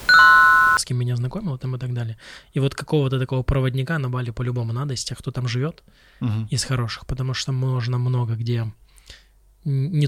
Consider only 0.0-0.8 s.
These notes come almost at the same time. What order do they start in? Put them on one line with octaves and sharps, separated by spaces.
F#6 E6 C6